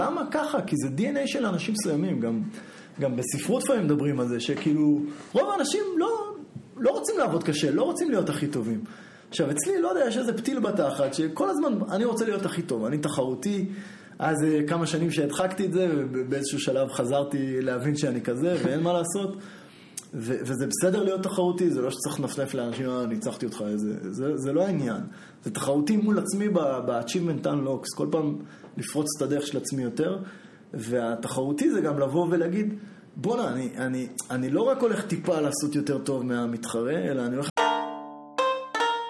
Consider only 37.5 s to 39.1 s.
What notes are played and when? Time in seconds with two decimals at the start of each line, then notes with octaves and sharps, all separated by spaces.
37.57 D3 A3 A#4
38.38 C5
38.75 A4
38.80 A#4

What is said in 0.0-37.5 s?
למה ככה? כי זה DNA של אנשים מסוימים, גם, גם בספרות לפעמים מדברים על זה, שכאילו, רוב האנשים לא, לא רוצים לעבוד קשה, לא רוצים להיות הכי טובים. עכשיו, אצלי, לא יודע, יש איזה פתיל בתחת, שכל הזמן אני רוצה להיות הכי טוב, אני תחרותי. אז אה, כמה שנים שהדחקתי את זה, ובאיזשהו שלב חזרתי להבין שאני כזה, ואין מה לעשות. ו- וזה בסדר להיות תחרותי, זה לא שצריך לנפנף לאנשים, אה, ניצחתי אותך, זה, זה, זה לא העניין. זה תחרותי מול עצמי ב-achievement unlocks, כל פעם לפרוץ את הדרך של עצמי יותר, והתחרותי זה גם לבוא ולהגיד, בואנה, אני, אני, אני לא רק הולך טיפה לעשות יותר טוב מהמתחרה, אלא אני הולך